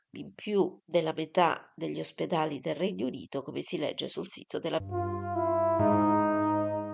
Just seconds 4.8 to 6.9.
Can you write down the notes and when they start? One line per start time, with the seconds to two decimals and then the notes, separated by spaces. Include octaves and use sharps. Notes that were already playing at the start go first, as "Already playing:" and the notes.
Already playing: G2
4.92 F4
5.35 E4
5.79 G#2 D#4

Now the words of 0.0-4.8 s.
in più della metà degli ospedali del Regno Unito, come si legge sul sito della